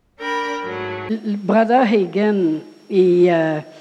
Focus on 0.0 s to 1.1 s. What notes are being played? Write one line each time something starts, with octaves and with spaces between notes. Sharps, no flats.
D4 A#4 G5 B5
G#2 F#3 A3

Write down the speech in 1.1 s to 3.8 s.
Brother Hagen, euh,